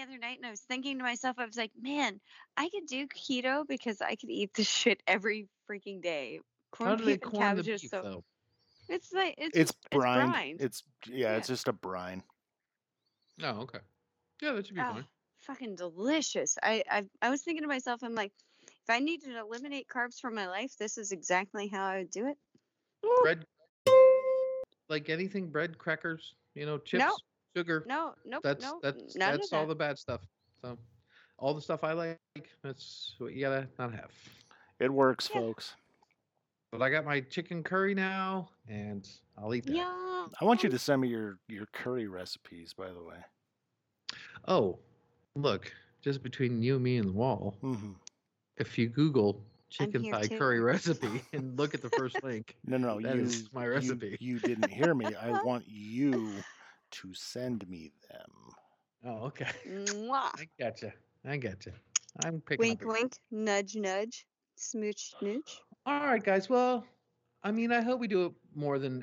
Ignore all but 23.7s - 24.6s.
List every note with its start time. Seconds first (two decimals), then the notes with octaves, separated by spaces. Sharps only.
23.87 C5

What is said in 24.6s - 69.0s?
like anything, bread, crackers, you know, chips, No. Sugar. No, nope, that's no, that's none that's of all that. the bad stuff. So, all the stuff I like, that's what you gotta not have. It works, Yeah. folks. But I got my chicken curry now, and I'll eat that. Yeah. I want you to send me your your curry recipes, by the way. Oh, look, just between you, and me, and the wall. hmm If you Google chicken here thigh too. curry recipe and look at the first link, No, no, That you, is my you- recipe. You, didn't hear me. I want you to send me them. oh, okay, Mwah. I gotcha, I gotcha. I'm picking Wink, up. wink, nudge, nudge, smooch, smooch. All right, guys. Well, I mean, I hope we do it more than